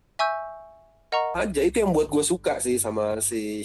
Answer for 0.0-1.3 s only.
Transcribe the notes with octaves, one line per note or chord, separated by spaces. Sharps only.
E5 G#5 C#6 E6 G6
A#4 D#5 F#5 A#5 C#6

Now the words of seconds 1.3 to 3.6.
aja. Itu yang buat gue suka sih sama si